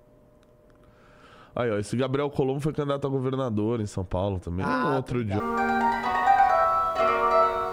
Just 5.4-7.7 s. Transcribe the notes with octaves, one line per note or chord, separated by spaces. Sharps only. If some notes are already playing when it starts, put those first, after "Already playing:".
Already playing: A#3 G4
G5
G5
A#5
B5
B3 F#4 B5
A#5
G5
F#5
E5
A#3 C#4 F#4 E5
D5
E5
F#5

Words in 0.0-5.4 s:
Aí, ó, esse Gabriel Colombo foi candidato a governador em São Paulo também. Ah, um outro tô ligado.